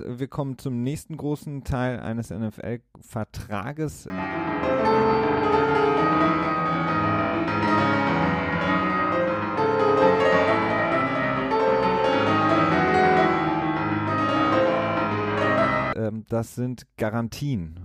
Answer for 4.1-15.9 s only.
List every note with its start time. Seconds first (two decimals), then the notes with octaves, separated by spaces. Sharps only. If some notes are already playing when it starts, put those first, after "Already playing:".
Already playing: F#2
4.18 D#2
4.33 E3
4.47 E1
4.63 C3 C5
4.78 A3
4.85 A4
4.93 C2
5.08 D#2
5.23 E1
5.37 E1
5.43 G#4
5.52 C#3 A4
5.68 D#2
5.75 G#4
5.83 D#2
5.97 E2 D#4
6.12 F#1
6.20 E4
6.27 F#1
6.42 D#3 D#4
6.58 E2
6.65 C#4
6.73 E2
6.87 G#2 D#4
7.03 A1
7.18 A1
7.33 E3
7.48 G#2
7.62 G#2
7.68 D#4
7.78 C#3 C#4
7.93 C#4
8.07 E2
8.22 F#2
8.38 F#1
8.53 F#1
8.61 C#4
8.67 F#2 D#4
8.82 F#3
8.90 D#4
8.97 G#1
9.12 E3 C5
9.27 G#2
9.42 G#2
9.57 C#3 A4
9.72 C4
9.79 G#4
9.88 C#2
9.97 C5
10.02 F#2 A4
10.17 C4 C#5
10.25 D#5
10.32 F#1
10.48 A2 E5
10.62 A1
10.70 D#5
10.78 A1
10.92 C3 E5
11.07 C#4
11.15 D#5
11.22 C2
11.36 C3 C#5
11.51 C#4 A4
11.60 C5
11.67 C2
11.83 F#3 A4
11.97 C4
12.04 C#4
12.13 G#2
12.27 D#3 D#4
12.41 C#4
12.49 E4
12.57 E2
12.71 F#2 F#4
12.87 G#3
12.94 F#4
13.03 F#1
13.17 D#3 E4
13.32 D#2
13.47 D#2
13.62 D#3
13.76 G#2
13.92 G#2
14.07 C3 D#4
14.18 C#4 D#4
14.29 C#4
14.36 C#2
14.51 A2 C5
14.67 A1
14.82 A1
14.97 G#2
15.11 G#3
15.27 G#1
15.37 C#5
15.41 C3 D#5
15.57 C2 E5
15.64 D#5